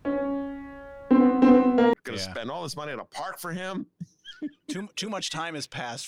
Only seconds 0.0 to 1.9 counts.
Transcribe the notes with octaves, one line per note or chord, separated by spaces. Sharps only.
C#4
C4
B3
C4
B3
A#3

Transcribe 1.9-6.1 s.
going to Yeah. spend all this money on a park for him. too too much time has passed